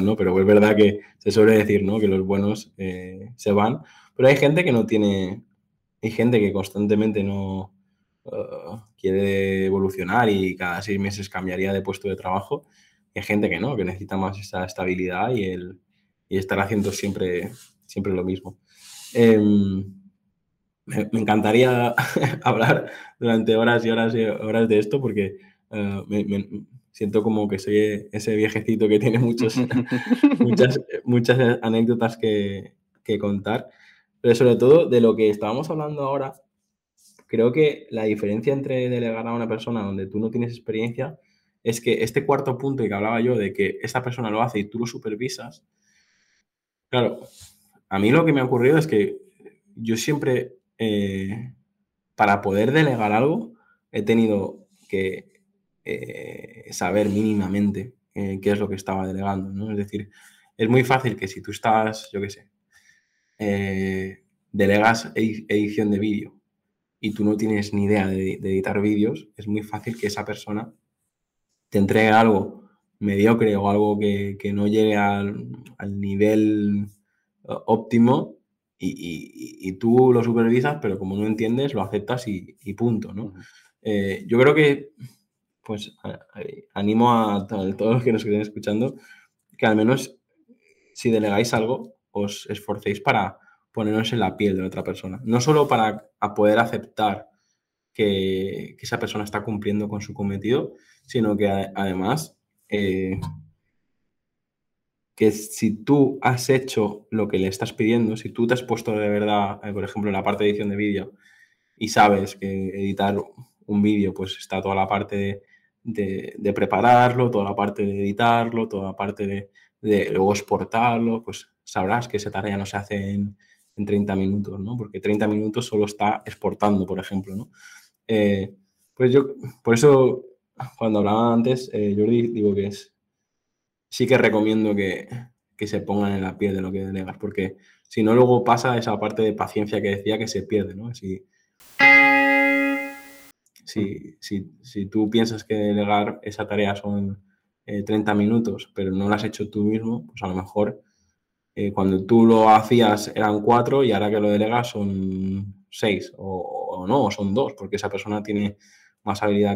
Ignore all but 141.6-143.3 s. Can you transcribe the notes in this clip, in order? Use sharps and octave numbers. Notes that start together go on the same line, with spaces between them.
C#4 G#4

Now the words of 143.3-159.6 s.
si, si, si tú piensas que delegar esa tarea son 30 eh, minutos, pero no lo has hecho tú mismo, pues a lo mejor eh, cuando tú lo hacías eran cuatro y ahora que lo delegas son seis o, no, o son dos, porque esa persona tiene más habilidad